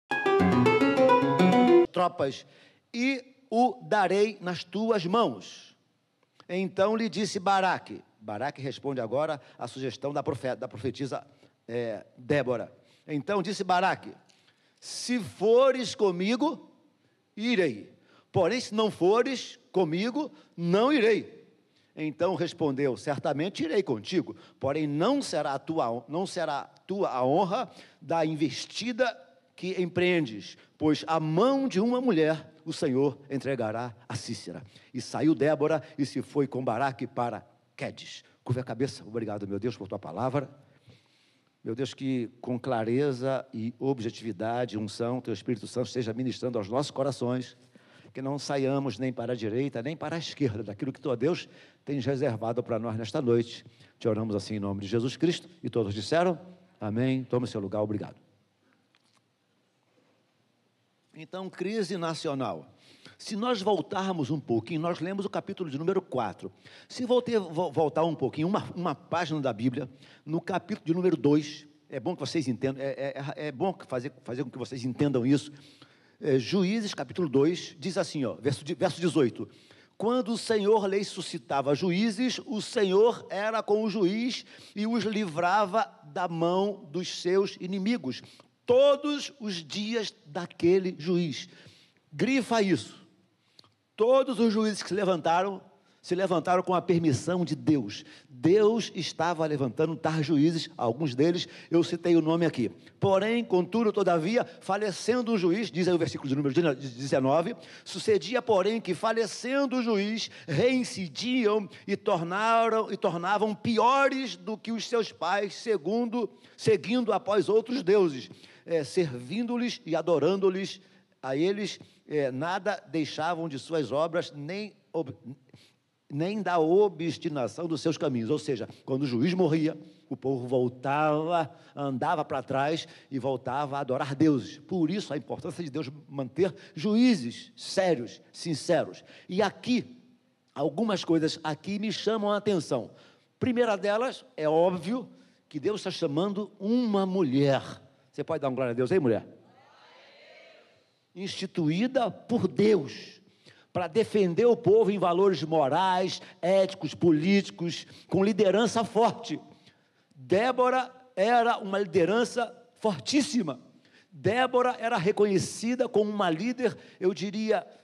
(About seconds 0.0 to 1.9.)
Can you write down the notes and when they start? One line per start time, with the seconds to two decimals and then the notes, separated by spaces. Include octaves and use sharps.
0.11 G#5
0.26 G4
0.40 F#2
0.52 B2
0.66 A4
0.81 C#4
0.97 C4
1.09 B4
1.22 C#3
1.39 F#3
1.52 B3
1.67 F4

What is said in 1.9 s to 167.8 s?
tropas, e o darei nas tuas mãos. Então lhe disse Baraque, Baraque responde agora à sugestão da, profeta, da profetisa é, Débora. Então disse Baraque: Se fores comigo, irei. Porém, se não fores comigo, não irei. Então respondeu: Certamente irei contigo, porém não será tua, não será tua a honra da investida que empreendes, pois a mão de uma mulher o Senhor entregará a Cícera. E saiu Débora e se foi com Baraque para Quedes. Curva a cabeça, obrigado, meu Deus, por tua palavra. Meu Deus, que com clareza e objetividade, unção, teu Espírito Santo esteja ministrando aos nossos corações que não saiamos nem para a direita, nem para a esquerda, daquilo que tua Deus tem reservado para nós nesta noite. Te oramos assim em nome de Jesus Cristo. E todos disseram: Amém. Tome seu lugar, obrigado. Então, crise nacional. Se nós voltarmos um pouquinho, nós lemos o capítulo de número 4. Se voltei, voltar um pouquinho, uma, uma página da Bíblia, no capítulo de número 2, é bom que vocês entendam, é, é, é bom fazer, fazer com que vocês entendam isso. É, Juízes, capítulo 2, diz assim, ó, verso, verso 18: Quando o Senhor lhes suscitava juízes, o Senhor era com o juiz e os livrava da mão dos seus inimigos, todos os dias daquele juiz. Grifa isso. Todos os juízes que se levantaram, se levantaram com a permissão de Deus. Deus estava levantando tar juízes, alguns deles eu citei o nome aqui. Porém, contudo, todavia, falecendo o juiz, diz aí o versículo de número 19, sucedia, porém, que falecendo o juiz, reincidiam e tornaram e tornavam piores do que os seus pais, segundo seguindo após outros deuses, é, servindo-lhes e adorando-lhes a eles é, nada deixavam de suas obras, nem, nem da obstinação dos seus caminhos. Ou seja, quando o juiz morria, o povo voltava, andava para trás e voltava a adorar deuses. Por isso a importância de Deus manter juízes sérios, sinceros. E aqui, algumas coisas aqui me chamam a atenção. Primeira delas, é óbvio que Deus está chamando uma mulher. Você pode dar um glória a Deus aí, mulher? instituída por Deus para defender o povo em valores morais, éticos, políticos, com liderança forte. Débora era uma liderança fortíssima. Débora era reconhecida como uma líder, eu diria,